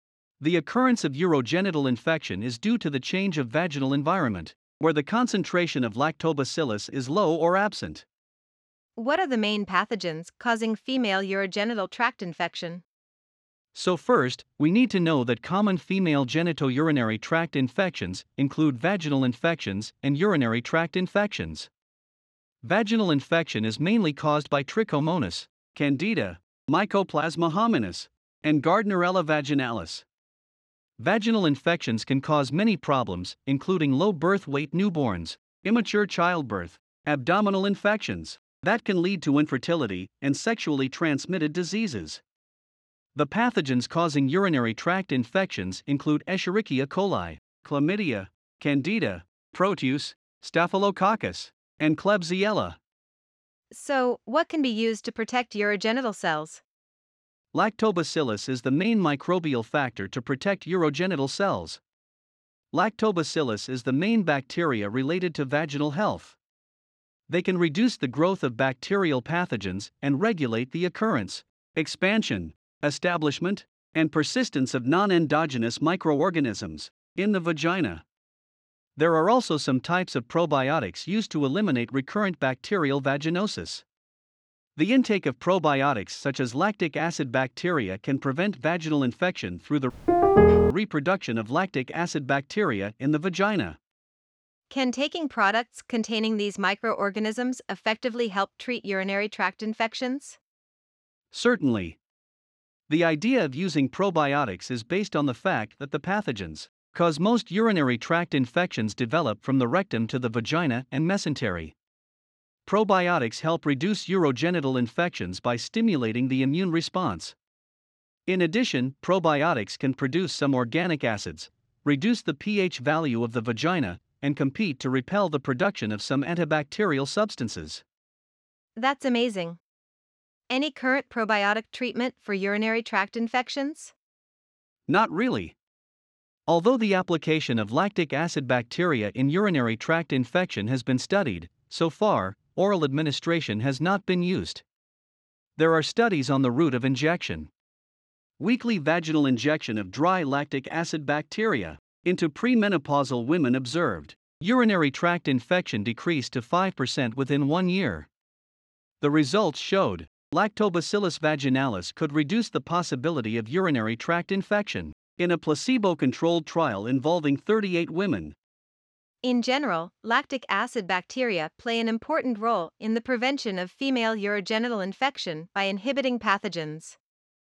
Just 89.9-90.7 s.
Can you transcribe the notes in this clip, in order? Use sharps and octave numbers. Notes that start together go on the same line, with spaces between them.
F4
G4
E1 G#4